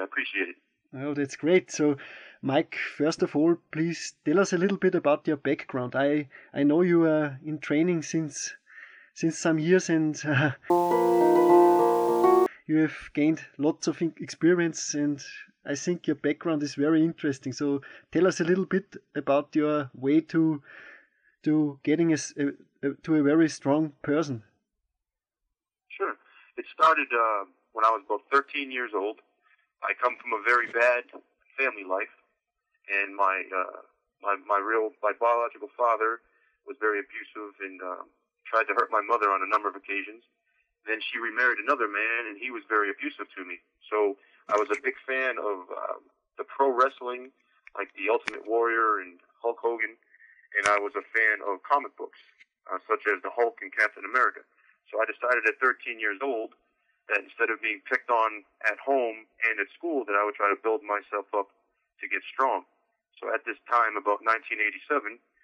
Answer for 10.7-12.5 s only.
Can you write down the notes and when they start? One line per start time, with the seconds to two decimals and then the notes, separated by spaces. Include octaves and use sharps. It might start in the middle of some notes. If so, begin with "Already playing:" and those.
Already playing: F3
10.91 A#3 B4
11.21 D#4
11.35 B4
11.49 F3
11.79 A#3
12.08 A#3
12.24 F#4